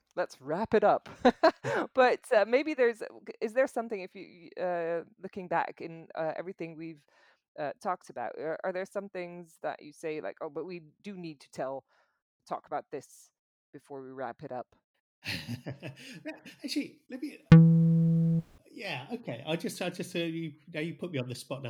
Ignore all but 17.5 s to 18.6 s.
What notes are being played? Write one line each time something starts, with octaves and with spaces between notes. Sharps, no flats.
E3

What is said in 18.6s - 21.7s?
Yeah, okay. I just, I just, uh, you now you put me on the spot, and I